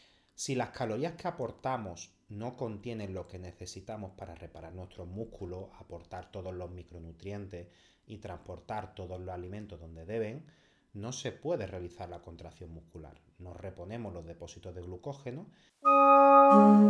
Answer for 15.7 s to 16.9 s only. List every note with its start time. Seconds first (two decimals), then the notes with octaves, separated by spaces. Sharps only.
15.85 C#4 D#6
16.51 G#3